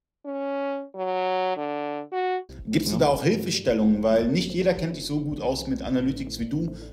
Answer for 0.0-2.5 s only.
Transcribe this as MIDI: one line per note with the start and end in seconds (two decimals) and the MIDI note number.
0.25 0.84 61
0.95 1.55 54
1.57 2.02 50
2.12 2.37 66